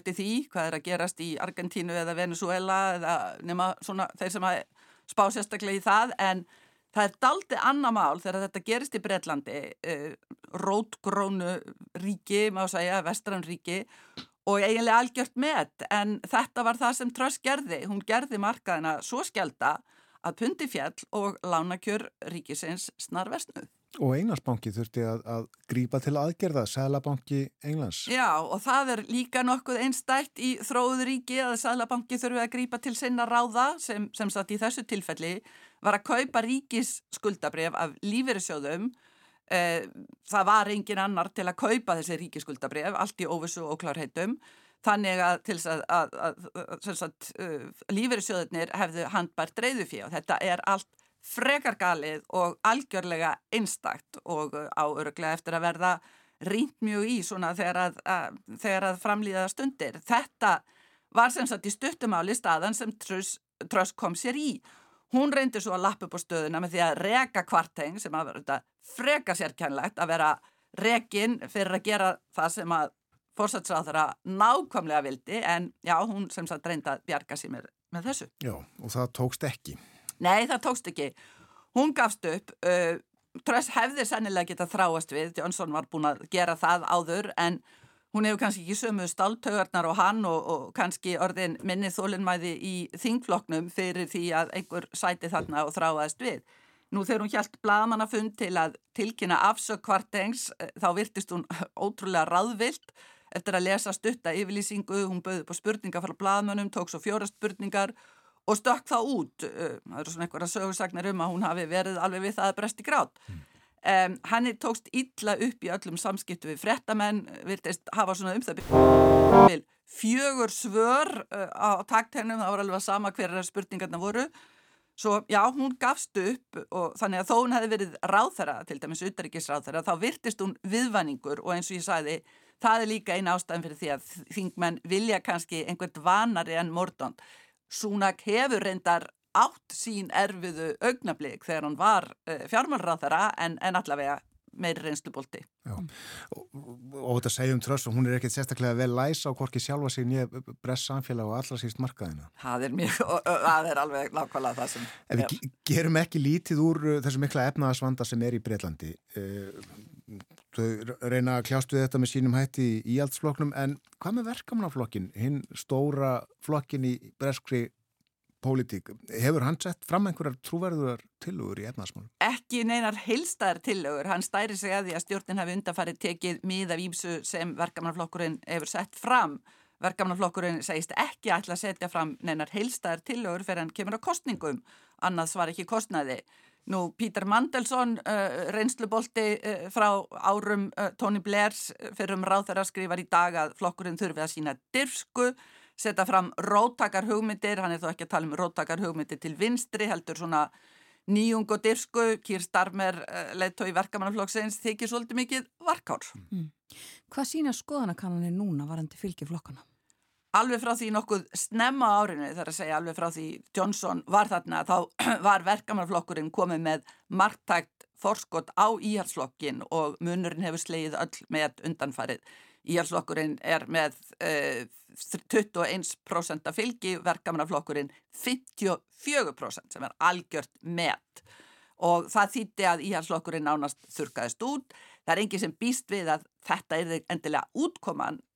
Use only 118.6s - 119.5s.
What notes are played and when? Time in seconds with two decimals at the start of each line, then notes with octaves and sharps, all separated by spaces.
118.70 F2 C3 D#3
119.30 D3 G3 A#3